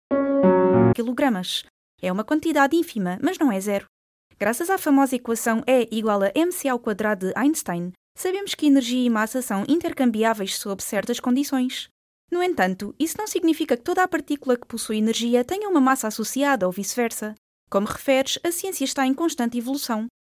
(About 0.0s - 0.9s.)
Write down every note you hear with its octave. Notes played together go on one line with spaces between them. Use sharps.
C#4
F#3
A#2